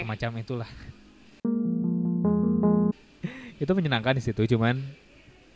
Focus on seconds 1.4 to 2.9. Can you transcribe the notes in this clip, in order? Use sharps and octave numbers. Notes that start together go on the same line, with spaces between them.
G#3 A#3
F3
F3
F3
F2 G#3
F3 A#3
F3 G#3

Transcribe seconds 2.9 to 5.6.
itu menyenangkan di situ, cuman